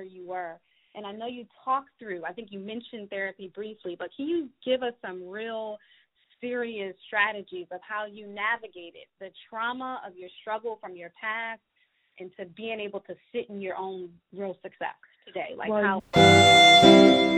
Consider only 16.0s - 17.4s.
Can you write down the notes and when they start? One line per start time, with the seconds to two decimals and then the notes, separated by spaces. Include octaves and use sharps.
16.16 G2 E3 G3 B3 F5
16.82 G3 C4 E4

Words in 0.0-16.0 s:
you were. And i know you talked through i think you mentioned therapy briefly but can you give us some real serious strategies of how you navigated the trauma of your struggle from your past into being able to sit in your own real success today? Like Well, how